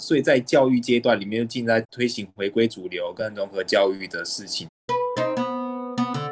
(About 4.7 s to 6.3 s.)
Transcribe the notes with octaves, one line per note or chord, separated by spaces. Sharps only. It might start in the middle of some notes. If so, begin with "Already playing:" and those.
B4
C4 D#4
B3
B3
D3